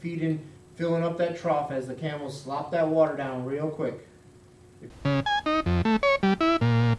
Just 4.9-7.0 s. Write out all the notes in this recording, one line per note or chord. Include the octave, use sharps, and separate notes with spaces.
C#3
G#5
D#4
F2
A3
C#5
G3
E4
A#2